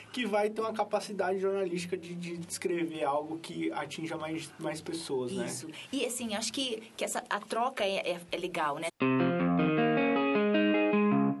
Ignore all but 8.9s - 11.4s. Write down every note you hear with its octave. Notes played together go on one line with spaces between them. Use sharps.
C3
F3
F2
D#3
A#3
C#4
G#4
G#3
D#4
G#4
G#3
C#3